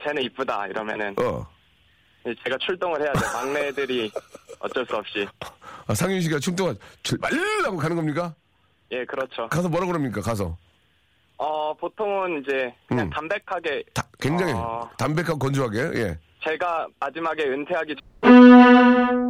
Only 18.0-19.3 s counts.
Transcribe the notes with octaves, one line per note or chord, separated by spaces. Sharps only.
B3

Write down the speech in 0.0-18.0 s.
쟤는 이쁘다 이러면은 어 이제 제가 출동을 해야 돼 막내들이 어쩔 수 없이 아, 상윤 씨가 충동한 출발하고 가는 겁니까? 예 그렇죠 가서 뭐라 그럽니까? 가서 어 보통은 이제 그냥 음. 담백하게 다, 굉장히 어. 담백하고 건조하게. 예. 제가 마지막에 은퇴하기